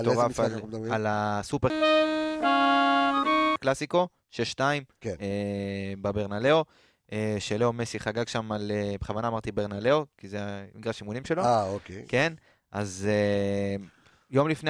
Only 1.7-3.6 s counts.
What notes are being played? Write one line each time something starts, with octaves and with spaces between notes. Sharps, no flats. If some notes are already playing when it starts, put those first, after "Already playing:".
Already playing: D#4
D#5
C#4 F5
D#6
D#4 C#6